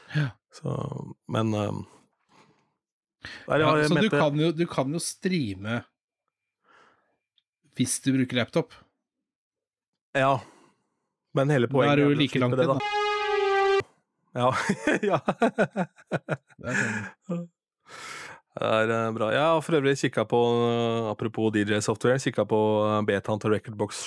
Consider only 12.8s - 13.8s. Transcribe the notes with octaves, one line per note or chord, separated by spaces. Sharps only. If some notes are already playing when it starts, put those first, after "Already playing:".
Already playing: G#4
G4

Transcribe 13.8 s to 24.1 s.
da. Ja. ja. Det er sånn. Det er eh, bra. Jeg har for øvrig kikka på, eh, apropos DJ-software, kikka på eh, betaen til Recordbox